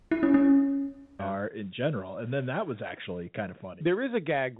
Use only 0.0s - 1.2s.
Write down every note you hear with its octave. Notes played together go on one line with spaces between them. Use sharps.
E4
C#4
C#4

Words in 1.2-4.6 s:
are in general and then that was actually kind of funny There is a gag